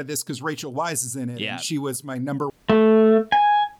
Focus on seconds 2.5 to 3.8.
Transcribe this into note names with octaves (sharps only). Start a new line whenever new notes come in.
A3
G#5